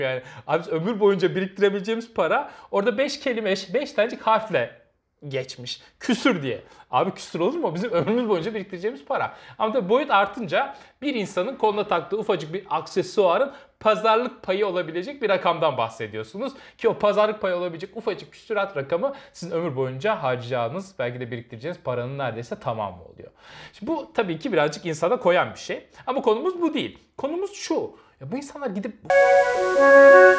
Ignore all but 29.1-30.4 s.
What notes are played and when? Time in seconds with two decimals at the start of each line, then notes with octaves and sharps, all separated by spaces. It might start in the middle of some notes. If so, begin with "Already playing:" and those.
Already playing: C#5 F#5
29.20 B4
29.39 B4
29.57 F#4
29.75 C#4 C#5
29.93 C#4
30.11 F#4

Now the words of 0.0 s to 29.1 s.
yani. Abi ömür boyunca biriktirebileceğimiz para orada 5 kelime, 5 tanecik harfle geçmiş. Küsür diye. Abi küsür olur mu? Bizim ömrümüz boyunca biriktireceğimiz para. Ama tabii boyut artınca bir insanın koluna taktığı ufacık bir aksesuarın pazarlık payı olabilecek bir rakamdan bahsediyorsunuz. Ki o pazarlık payı olabilecek ufacık küsurat rakamı sizin ömür boyunca harcayacağınız, belki de biriktireceğiniz paranın neredeyse tamamı oluyor. Şimdi bu tabii ki birazcık insana koyan bir şey. Ama konumuz bu değil. Konumuz şu. Ya bu insanlar gidip bu